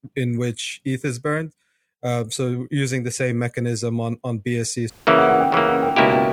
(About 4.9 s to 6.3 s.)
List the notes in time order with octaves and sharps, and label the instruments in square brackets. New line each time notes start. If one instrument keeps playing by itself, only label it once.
[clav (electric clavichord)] C#3 E3 A#3 [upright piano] E5
[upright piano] F#5
F#5
G5
[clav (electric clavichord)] C#3 E3 A#3
[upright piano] F#5
G5
[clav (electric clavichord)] C#2 B2 A#3 E4 G4
[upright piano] G5